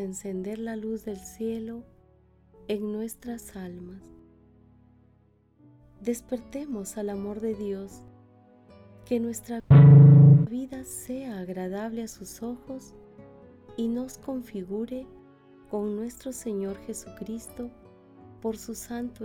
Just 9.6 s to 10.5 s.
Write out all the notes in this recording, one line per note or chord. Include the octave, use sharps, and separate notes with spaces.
C#3 E3 C#4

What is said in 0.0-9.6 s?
encender la luz del cielo en nuestras almas. Despertemos al amor de Dios, que nuestra